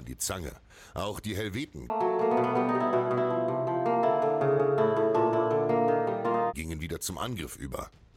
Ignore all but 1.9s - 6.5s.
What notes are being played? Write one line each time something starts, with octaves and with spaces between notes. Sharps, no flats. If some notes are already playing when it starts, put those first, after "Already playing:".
Already playing: A3 A#3
F#3
A3 A#3
B3
B2
B3
G3 B3
D#4
G3
E4
B2 E4
B2
E4
F3
C3
F3
A#3
D3 E4
D3
C#3
C#3
A2 E4
A2
A#2 D4
A#2 E4
D3
A#3
D#3
G3
A#3 F4
D#4